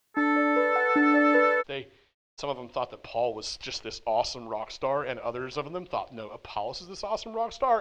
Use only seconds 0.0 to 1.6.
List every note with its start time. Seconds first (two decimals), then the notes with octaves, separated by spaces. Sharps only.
0.17 D4 A4
0.36 D5
0.56 B4
0.76 F#5
0.96 D4
1.14 D5
1.34 B4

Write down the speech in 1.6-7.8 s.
They, some of them thought that Paul was just this awesome rock star, and others of them thought, no, Apollos is this awesome rock star.